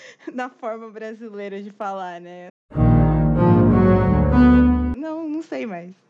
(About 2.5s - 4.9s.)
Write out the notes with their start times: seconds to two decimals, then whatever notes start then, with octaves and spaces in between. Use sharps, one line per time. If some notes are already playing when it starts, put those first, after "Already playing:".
2.73 A#1 A#2 D#3
3.37 A#1 G#2 F3
3.69 F#3
4.01 D2
4.32 B3